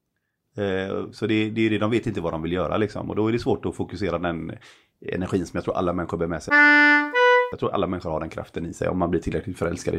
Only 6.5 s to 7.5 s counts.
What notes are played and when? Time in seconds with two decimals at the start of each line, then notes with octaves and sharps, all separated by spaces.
6.51 D4
7.15 B4